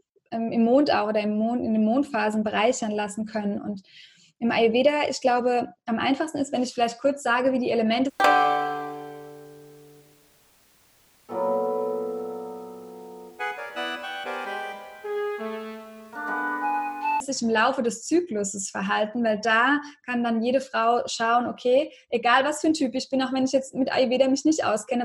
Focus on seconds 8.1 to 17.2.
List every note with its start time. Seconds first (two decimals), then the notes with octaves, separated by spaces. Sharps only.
8.20 D3 G4
11.29 A#2 F#3 B3 A4
13.39 G#4 B4 F#5 G#5
13.57 A#4 C#5 D5
13.76 B3 E4 D5 D#6 E6 F#6
14.03 G5 C#6 F#6
14.25 B3 G4 A#4 C5 D5 G#5
14.46 G#3 G4 G5 B5
15.05 G#4
15.39 A3
16.12 A#3 D4
16.27 G#3 B3 D4
16.61 G#5
17.02 A5